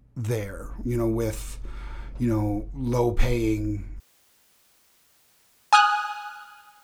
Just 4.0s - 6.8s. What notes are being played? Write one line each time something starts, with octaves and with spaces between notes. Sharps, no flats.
G#5 D#6 F6 F#6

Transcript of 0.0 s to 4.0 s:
there, you know, with, you know, low paying